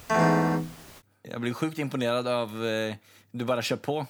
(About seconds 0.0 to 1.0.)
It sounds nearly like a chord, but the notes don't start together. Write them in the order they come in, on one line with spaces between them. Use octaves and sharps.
A3 E2 G#2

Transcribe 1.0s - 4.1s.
Jag blir sjukt imponerad av, eh, du bara kör på.